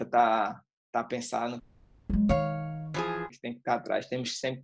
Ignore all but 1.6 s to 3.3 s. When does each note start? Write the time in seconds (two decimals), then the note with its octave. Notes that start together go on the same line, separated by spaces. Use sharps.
2.10 F#3 G#3
2.29 D#3 C#5 F5
2.94 E3 F3 G#4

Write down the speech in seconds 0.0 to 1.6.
estar tá, tá pensar no